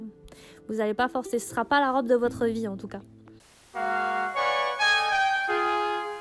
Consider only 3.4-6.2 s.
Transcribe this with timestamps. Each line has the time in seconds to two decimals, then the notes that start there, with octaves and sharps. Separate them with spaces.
3.75 G#3 A#3 F#4 F5
4.35 B4 C#5 D5 F#5 G#5 C#6
4.80 A4 D#5 G5 G#5
5.11 G5
5.48 F4 G#4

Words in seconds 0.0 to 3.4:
vous n'allez pas forcer, ce sera pas la robe de votre vie en tout cas.